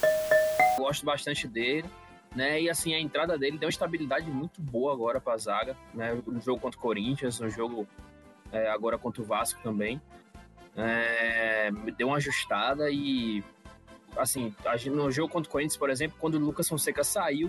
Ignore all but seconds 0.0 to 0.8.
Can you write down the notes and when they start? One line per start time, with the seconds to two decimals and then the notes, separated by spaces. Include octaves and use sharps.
0.03 D#5
0.31 D#5
0.60 F#5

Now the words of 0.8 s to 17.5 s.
gosto bastante dele. Né, e assim, a entrada dele deu uma estabilidade muito boa agora para a zaga, né? No jogo contra o Corinthians, no jogo é, agora contra o Vasco também. É, deu uma ajustada e assim, no jogo contra o Corinthians, por exemplo, quando o Lucas Fonseca saiu,